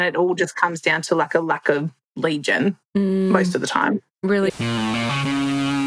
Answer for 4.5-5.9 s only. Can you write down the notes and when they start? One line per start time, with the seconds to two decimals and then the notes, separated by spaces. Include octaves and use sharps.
4.61 A#2
4.77 A2
4.94 A#2
5.09 C#3
5.25 C#3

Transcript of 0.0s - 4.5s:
it all just comes down to like a lack of lead gen mm. most of the time. Really